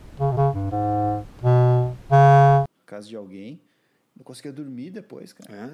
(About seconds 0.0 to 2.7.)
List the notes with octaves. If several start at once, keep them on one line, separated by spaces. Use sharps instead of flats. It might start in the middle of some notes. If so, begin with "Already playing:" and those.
C#3
B2
C#3
G2
G#2
B2
C#3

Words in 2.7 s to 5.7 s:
casa de alguém, eu conseguia dormir depois, cara.